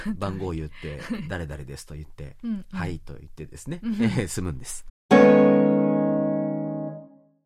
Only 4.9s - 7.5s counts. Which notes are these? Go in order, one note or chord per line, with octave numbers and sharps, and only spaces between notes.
D#3 G#3 B3 C#4 A4 C#5